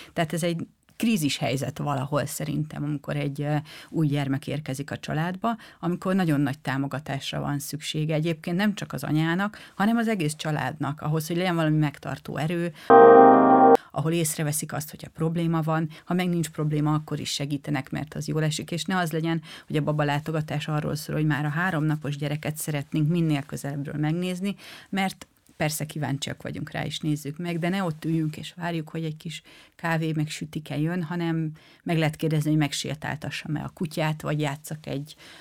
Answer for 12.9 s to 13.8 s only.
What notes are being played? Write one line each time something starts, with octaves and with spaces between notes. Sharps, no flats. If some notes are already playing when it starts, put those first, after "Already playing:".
Already playing: C3 D#3 A#3 C4 D#4
G#3
C3
F#3
D#3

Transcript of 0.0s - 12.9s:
Tehát ez egy krízis helyzet valahol szerintem, amikor egy új gyermek érkezik a családba, amikor nagyon nagy támogatásra van szüksége. Egyébként nem csak az anyának, hanem az egész családnak, ahhoz, hogy legyen valami megtartó erő,